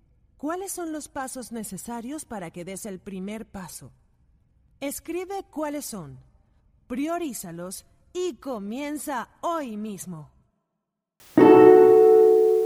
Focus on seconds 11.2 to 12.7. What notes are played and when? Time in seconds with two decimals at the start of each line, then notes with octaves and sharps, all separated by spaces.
11.38 D#4 F#4 A4